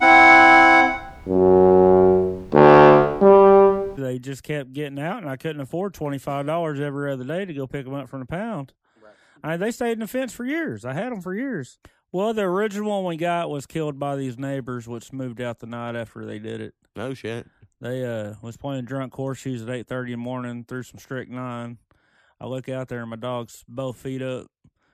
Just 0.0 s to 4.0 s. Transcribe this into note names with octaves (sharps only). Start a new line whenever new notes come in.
C4 E4 F#5
F#2
D2
G3